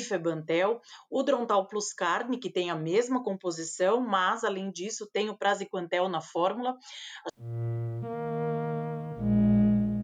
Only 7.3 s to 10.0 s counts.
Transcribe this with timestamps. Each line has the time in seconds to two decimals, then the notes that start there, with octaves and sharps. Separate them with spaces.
7.41 A#2
8.08 D#3 A#3
9.17 A#1 G#3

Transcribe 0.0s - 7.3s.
febantel, o Drontal Plus Carne, que tem a mesma composição, mas além disso tem o Praziquantel na fórmula. A